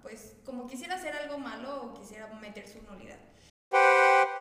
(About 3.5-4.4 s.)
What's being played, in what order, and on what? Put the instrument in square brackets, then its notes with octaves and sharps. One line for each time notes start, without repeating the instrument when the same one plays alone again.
[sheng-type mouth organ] G4 B4 C5 F#5 G5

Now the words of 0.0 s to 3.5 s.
pues, como quisiera hacer algo malo o quisiera meter su nulidad.